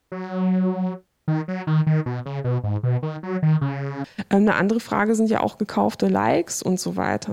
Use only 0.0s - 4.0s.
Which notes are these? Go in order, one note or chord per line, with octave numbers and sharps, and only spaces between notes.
F#3
D#3
F#3
D#3
D#3
B2
C#3
B2
G#2
B2
D#3
F#3
D#3
C#3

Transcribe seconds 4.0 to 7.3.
Ähm, eine andere Frage sind ja auch gekaufte Likes und so weiter.